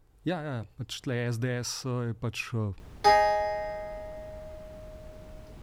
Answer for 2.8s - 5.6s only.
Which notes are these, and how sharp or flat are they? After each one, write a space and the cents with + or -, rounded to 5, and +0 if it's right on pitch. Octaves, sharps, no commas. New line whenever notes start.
D#4 +0 G#4 +0